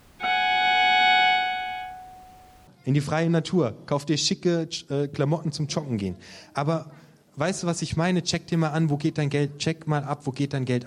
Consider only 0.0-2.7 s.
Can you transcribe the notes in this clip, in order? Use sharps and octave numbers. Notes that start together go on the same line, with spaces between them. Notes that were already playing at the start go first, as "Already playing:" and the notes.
F#5 G#5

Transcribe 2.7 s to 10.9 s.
in die freie Natur, kauf dir schicke äh, Klamotten zum Joggen gehen. Aber weißt du, was ich meine? Check dir mal an, wo geht dein Geld, check mal ab, wo geht dein Geld